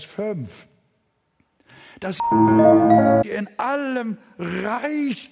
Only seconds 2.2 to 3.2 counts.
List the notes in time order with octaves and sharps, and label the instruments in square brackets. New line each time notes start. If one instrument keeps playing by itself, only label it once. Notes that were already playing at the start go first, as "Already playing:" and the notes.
Already playing: [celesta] A#5
[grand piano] A2
A2
[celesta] D#5
[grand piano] A2 [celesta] F5
[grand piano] A2
[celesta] F5
[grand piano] C#4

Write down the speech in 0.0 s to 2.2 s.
5 dass